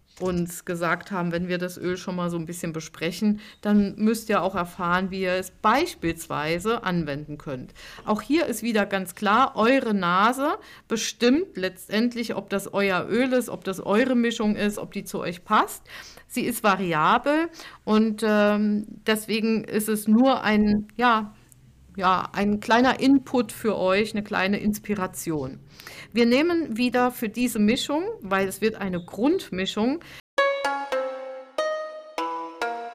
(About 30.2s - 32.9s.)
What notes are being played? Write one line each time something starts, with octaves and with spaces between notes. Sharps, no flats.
C#5
C#4
C4
D#5
E3
A#3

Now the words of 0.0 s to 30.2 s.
uns gesagt haben, wenn wir das Öl schon mal so ein bisschen besprechen, dann müsst ihr auch erfahren, wie ihr es beispielsweise anwenden könnt. Auch hier ist wieder ganz klar, eure Nase bestimmt letztendlich, ob das euer Öl ist, ob das eure Mischung ist, ob die zu euch passt. Sie ist variabel und ähm, deswegen ist es nur ein, ja, ja, ein kleiner Input für euch, eine kleine Inspiration. Wir nehmen wieder für diese Mischung, weil es wird eine Grundmischung,